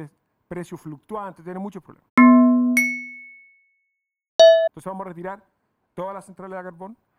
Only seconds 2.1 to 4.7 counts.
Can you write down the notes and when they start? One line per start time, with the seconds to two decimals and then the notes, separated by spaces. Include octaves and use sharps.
2.18 B3
2.77 C#7
4.40 E5